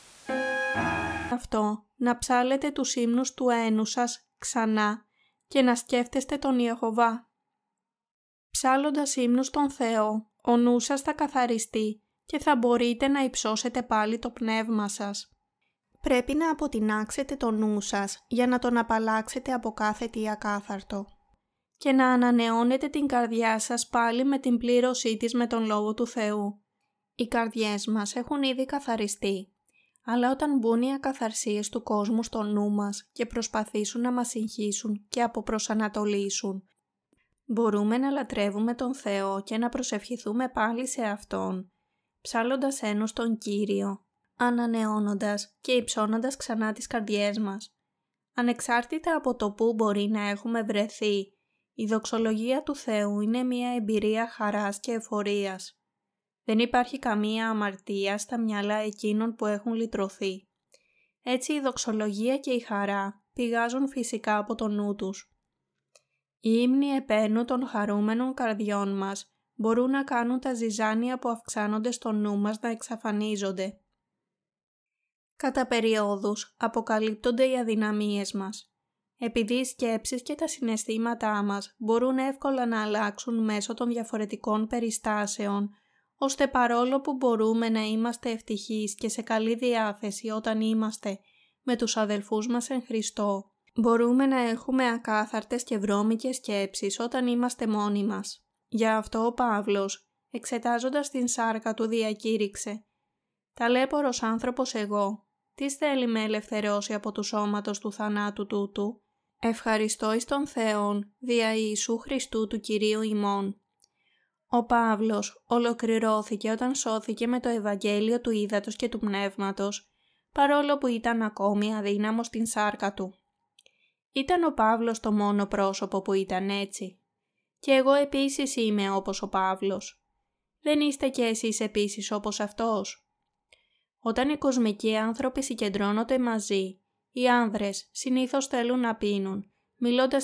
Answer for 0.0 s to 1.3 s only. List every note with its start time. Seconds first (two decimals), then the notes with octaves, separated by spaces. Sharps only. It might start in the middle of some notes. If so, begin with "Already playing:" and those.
0.29 C4 G#5
0.74 G#1 E2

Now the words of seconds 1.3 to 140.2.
αυτό, να ψάλετε τους ύμνους του ένου σας ξανά και να σκέφτεστε τον Ιεχωβά. Ψάλλοντας ύμνους τον Θεό, ο νους σας θα καθαριστεί και θα μπορείτε να υψώσετε πάλι το πνεύμα σας. Πρέπει να αποτινάξετε το νου σας για να τον απαλλάξετε από κάθε τι ακάθαρτο και να ανανεώνετε την καρδιά σας πάλι με την πλήρωσή της με τον Λόγο του Θεού. Οι καρδιές μας έχουν ήδη καθαριστεί, αλλά όταν μπουν οι ακαθαρσίες του κόσμου στο νου μας και προσπαθήσουν να μας συγχύσουν και αποπροσανατολίσουν, μπορούμε να λατρεύουμε τον Θεό και να προσευχηθούμε πάλι σε Αυτόν, ψάλλοντας ένους τον Κύριο, ανανεώνοντας και υψώνοντας ξανά τις καρδιές μας. Ανεξάρτητα από το που μπορεί να έχουμε βρεθεί η δοξολογία του Θεού είναι μια εμπειρία χαράς και εφορίας. Δεν υπάρχει καμία αμαρτία στα μυαλά εκείνων που έχουν λυτρωθεί. Έτσι η δοξολογία και η χαρά πηγάζουν φυσικά από το νου τους. Οι ύμνοι επένου των χαρούμενων καρδιών μας μπορούν να κάνουν τα ζυζάνια που αυξάνονται στο νου μας να εξαφανίζονται. Κατά περιόδους αποκαλύπτονται οι αδυναμίες μας επειδή οι σκέψεις και τα συναισθήματά μας μπορούν εύκολα να αλλάξουν μέσω των διαφορετικών περιστάσεων, ώστε παρόλο που μπορούμε να είμαστε ευτυχείς και σε καλή διάθεση όταν είμαστε με τους αδελφούς μας εν Χριστώ, μπορούμε να έχουμε ακάθαρτες και βρώμικες σκέψεις όταν είμαστε μόνοι μας. Γι' αυτό ο Παύλος εξετάζοντας την σάρκα του διακήρυξε «Ταλέπορος άνθρωπος εγώ, τις θέλει με ελευθερώσει από του σώματος του θανάτου τούτου, ευχαριστώ εις τον Θεόν, δια Ιησού Χριστού του Κυρίου ημών». Ο Παύλος ολοκληρώθηκε όταν σώθηκε με το Ευαγγέλιο του Ήδατος και του Πνεύματος, παρόλο που ήταν ακόμη αδύναμος στην σάρκα του. Ήταν ο Παύλος το μόνο πρόσωπο που ήταν έτσι. Και εγώ επίσης είμαι όπως ο Παύλος. Δεν είστε κι εσείς επίσης όπως αυτός. Όταν οι κοσμικοί άνθρωποι συγκεντρώνονται μαζί, οι άνδρες συνήθως θέλουν να πίνουν, μιλώντας